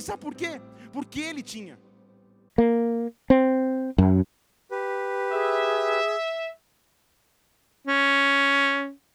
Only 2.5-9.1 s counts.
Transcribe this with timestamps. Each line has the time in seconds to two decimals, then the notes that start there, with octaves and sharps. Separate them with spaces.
2.58 A#3
3.30 C4
3.98 F#2
4.71 G4 B4
5.32 G#4 E5
7.88 C#4